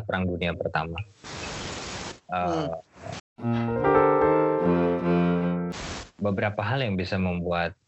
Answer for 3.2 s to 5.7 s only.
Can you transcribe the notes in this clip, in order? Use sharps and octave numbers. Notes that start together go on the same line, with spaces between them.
A#2
A#4
C5
D3 G4 A#4
A4 C5
D#3 A4 C5
F2 F3
F2 F3